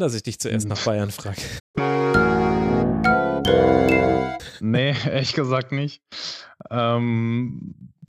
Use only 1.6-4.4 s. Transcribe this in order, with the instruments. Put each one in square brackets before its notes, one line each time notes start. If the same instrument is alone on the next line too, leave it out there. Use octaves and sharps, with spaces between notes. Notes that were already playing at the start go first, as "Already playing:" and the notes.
[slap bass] C#3 [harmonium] F#4 G#4 A#4
[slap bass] A1 F#2 [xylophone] F6
[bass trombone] B2
[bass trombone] C#2 [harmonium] F3 A3 B4 [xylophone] F#5 F6
[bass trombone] C2 [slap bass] F2 [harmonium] E4 F5 F#5 [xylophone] B4 G7
[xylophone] C7 E7